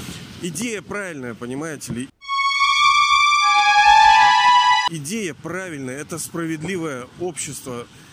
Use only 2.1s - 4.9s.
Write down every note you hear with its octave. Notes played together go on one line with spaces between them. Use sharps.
C#6
D6
D6
D6
G#5
A5
B5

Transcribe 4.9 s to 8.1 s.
Идея правильная, это справедливое общество,